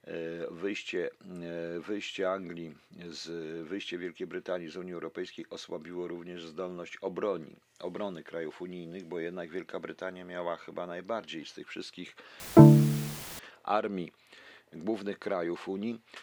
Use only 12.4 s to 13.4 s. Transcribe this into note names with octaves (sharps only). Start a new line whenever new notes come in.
D3 A3 E4